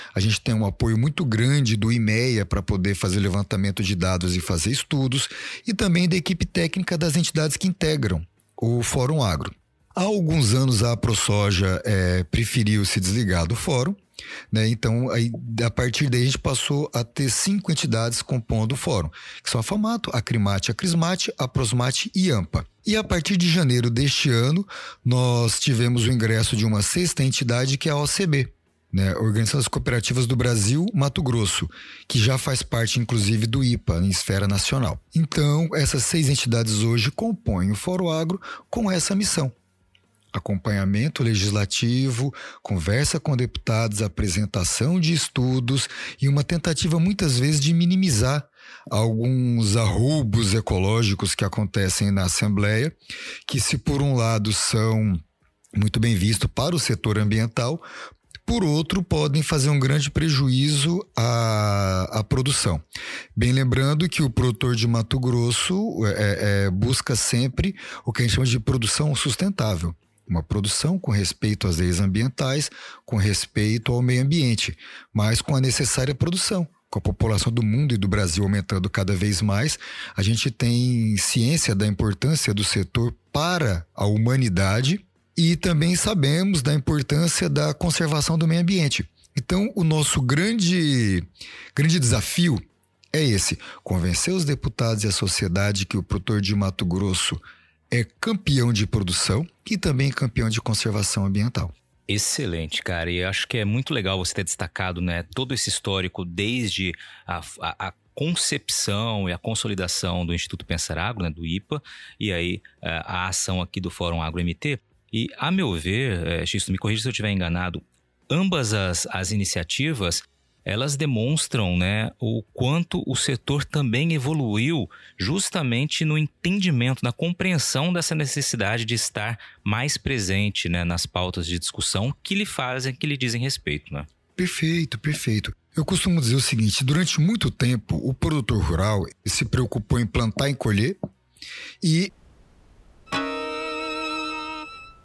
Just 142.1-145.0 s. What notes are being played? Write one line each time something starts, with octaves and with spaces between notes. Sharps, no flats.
C#4 D#4 A#4 B4 E5 E6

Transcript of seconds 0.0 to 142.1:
A gente tem um apoio muito grande do IMEA para poder fazer levantamento de dados e fazer estudos, e também da equipe técnica das entidades que integram o Fórum Agro. Há alguns anos a ProSoja é, preferiu se desligar do fórum, né? Então, aí, a partir daí, a gente passou a ter cinco entidades compondo o fórum, que são a FAMATO, a Crimate, a Crismate, a Prosmate e AMPA. E a partir de janeiro deste ano, nós tivemos o ingresso de uma sexta entidade, que é a OCB, né, Organização das Cooperativas do Brasil, Mato Grosso, que já faz parte, inclusive, do IPA, em esfera nacional. Então, essas seis entidades hoje compõem o Fórum Agro com essa missão acompanhamento legislativo, conversa com deputados, apresentação de estudos e uma tentativa muitas vezes de minimizar alguns arroubos ecológicos que acontecem na Assembleia, que se por um lado são muito bem vistos para o setor ambiental, por outro, podem fazer um grande prejuízo à, à produção. Bem lembrando que o produtor de Mato Grosso é, é, busca sempre o que a gente chama de produção sustentável uma produção com respeito às leis ambientais, com respeito ao meio ambiente, mas com a necessária produção. Com a população do mundo e do Brasil aumentando cada vez mais, a gente tem ciência da importância do setor para a humanidade e também sabemos da importância da conservação do meio ambiente. Então, o nosso grande, grande desafio é esse: convencer os deputados e a sociedade que o produtor de Mato Grosso é campeão de produção e também campeão de conservação ambiental. Excelente, cara. E acho que é muito legal você ter destacado né, todo esse histórico desde a, a, a concepção e a consolidação do Instituto Pensar Agro, né, do IPA, e aí a, a ação aqui do Fórum Agro MT. E, a meu ver, é, Xisto, me corrija se eu estiver enganado, ambas as, as iniciativas elas demonstram né, o quanto o setor também evoluiu justamente no entendimento, na compreensão dessa necessidade de estar mais presente né, nas pautas de discussão que lhe fazem, que lhe dizem respeito. Né? Perfeito, perfeito. Eu costumo dizer o seguinte: durante muito tempo, o produtor rural se preocupou em plantar e colher e